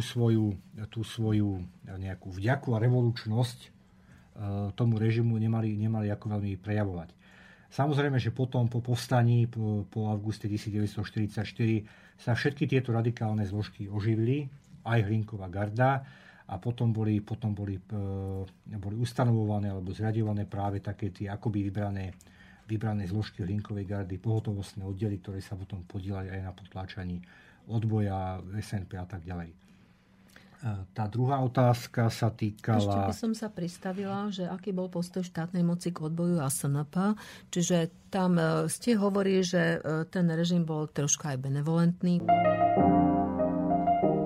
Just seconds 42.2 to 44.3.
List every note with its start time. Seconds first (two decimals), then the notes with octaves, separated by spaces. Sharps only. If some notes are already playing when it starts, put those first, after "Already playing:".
Already playing: A2 F3
42.29 F5
42.44 D#5
42.61 F5
42.77 F2 D3 G3
43.39 D#5
43.70 F5
43.87 F5
44.02 D#3 G3 D#5